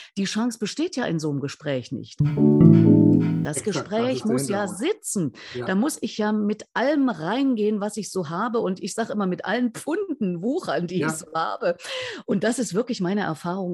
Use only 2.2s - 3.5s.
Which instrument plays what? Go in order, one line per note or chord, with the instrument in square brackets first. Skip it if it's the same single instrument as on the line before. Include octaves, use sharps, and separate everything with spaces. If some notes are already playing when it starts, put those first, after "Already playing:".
Already playing: [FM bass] D3
[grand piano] A3 D4 F#4
[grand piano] A2 [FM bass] E3
[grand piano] G#3 B3 D4
B3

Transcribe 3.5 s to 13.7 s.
Das Exakt, Gespräch das muss ja sitzen. Ja. Da muss ich ja mit allem reingehen, was ich so habe. Und ich sage immer mit allen Pfunden wuchern, die ja. ich so habe. Und das ist wirklich meine Erfahrung.